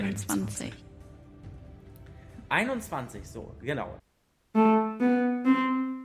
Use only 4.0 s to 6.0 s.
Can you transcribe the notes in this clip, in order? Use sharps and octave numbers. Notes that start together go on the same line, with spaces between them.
A3
B3
C4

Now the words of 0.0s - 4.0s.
21. 21, so, genau.